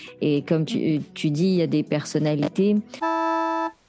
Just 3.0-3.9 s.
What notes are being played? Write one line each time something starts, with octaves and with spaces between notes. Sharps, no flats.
E4 A5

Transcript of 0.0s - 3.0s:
Et comme tu, tu dis, il y a des personnalités,